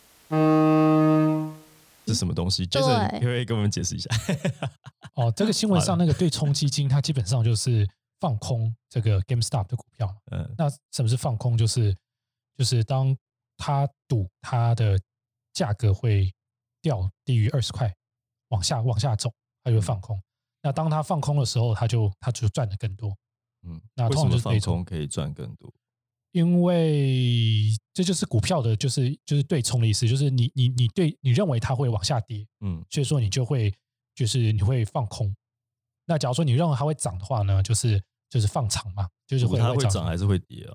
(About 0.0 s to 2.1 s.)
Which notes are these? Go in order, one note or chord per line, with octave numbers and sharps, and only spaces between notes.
D#3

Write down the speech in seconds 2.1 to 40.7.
是什么东西？Jason 对可不可以跟我们解释一下？哦，这个新闻上那个对冲基金，它基本上就是 放空这个 GameStop 的股票。嗯那什么是放空？就是就是当他赌它的价格会掉低于二十块，往下往下走，他就会放空。那当他放空的时候，他就他就赚的更多，嗯，那通为什么放常就是对冲空可以赚更多？因为这就是股票的，就是就是对冲的意思，就是你你你对你认为它会往下跌，嗯所以说你就会就是你会放空。那假如说你认为它会涨的话呢，就是就是放长嘛，就是会它会涨涨还是会跌啊？